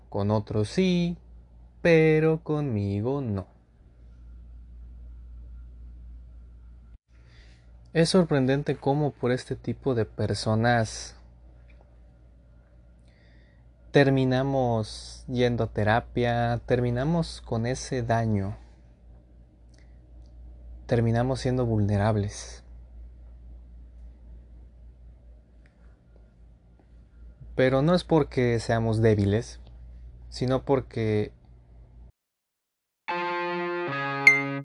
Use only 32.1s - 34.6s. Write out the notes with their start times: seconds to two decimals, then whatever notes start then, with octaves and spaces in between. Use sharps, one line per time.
33.09 F4 C5 A5
33.87 C#3 G#4
34.27 C7